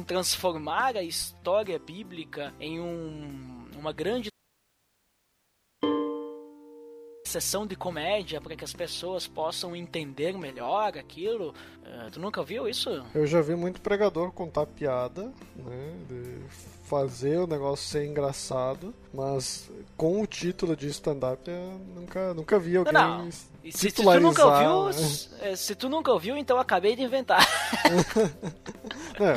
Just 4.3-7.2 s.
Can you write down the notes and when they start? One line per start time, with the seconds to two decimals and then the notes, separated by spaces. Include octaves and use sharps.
5.83 D4 A#4 C6